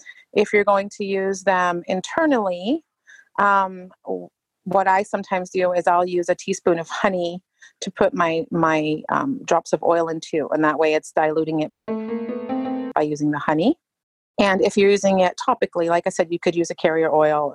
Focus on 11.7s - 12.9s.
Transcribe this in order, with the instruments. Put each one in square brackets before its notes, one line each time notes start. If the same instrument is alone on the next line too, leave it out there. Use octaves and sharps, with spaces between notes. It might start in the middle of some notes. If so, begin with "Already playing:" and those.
[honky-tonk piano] A3
A#3
B3
C4
C4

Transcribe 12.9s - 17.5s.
by using the honey. And if you're using it topically, like I said, you could use a carrier oil